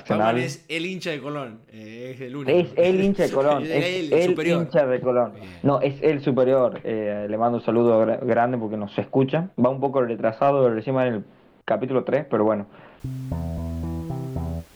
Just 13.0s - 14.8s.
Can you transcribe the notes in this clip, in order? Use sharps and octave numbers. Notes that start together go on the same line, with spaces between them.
C3
E2
E2
E3
C3
E2